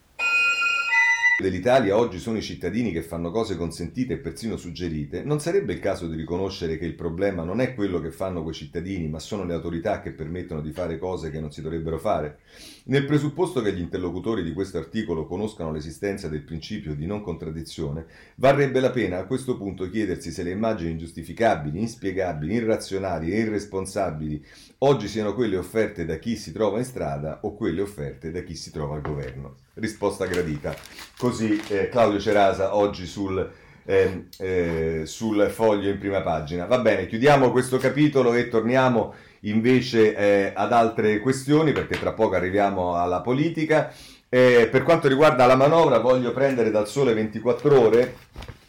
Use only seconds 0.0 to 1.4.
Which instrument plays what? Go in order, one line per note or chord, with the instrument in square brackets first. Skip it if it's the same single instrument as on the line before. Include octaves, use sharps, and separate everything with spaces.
[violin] F6 D#7
[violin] A#5 [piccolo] B6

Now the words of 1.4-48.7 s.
dell'Italia oggi sono i cittadini che fanno cose consentite e persino suggerite, non sarebbe il caso di riconoscere che il problema non è quello che fanno quei cittadini, ma sono le autorità che permettono di fare cose che non si dovrebbero fare? Nel presupposto che gli interlocutori di questo articolo conoscano l'esistenza del principio di non contraddizione, varrebbe la pena a questo punto chiedersi se le immagini ingiustificabili, inspiegabili, irrazionali e irresponsabili oggi siano quelle offerte da chi si trova in strada o quelle offerte da chi si trova al governo. Risposta gradita. Così eh, Claudio Cerasa oggi sul, eh, eh, sul foglio in prima pagina. Va bene, chiudiamo questo capitolo e torniamo invece eh, ad altre questioni perché tra poco arriviamo alla politica. Eh, per quanto riguarda la manovra voglio prendere dal sole 24 ore